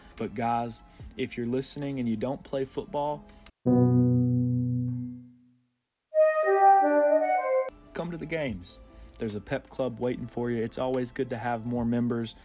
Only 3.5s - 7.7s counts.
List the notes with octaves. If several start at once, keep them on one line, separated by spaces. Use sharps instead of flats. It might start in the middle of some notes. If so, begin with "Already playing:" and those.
F#2 B2 B3
D#5
G4
D4
D#5
F#5
C5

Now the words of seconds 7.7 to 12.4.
come to the games. There's a pep club waiting for you. It's always good to have more members.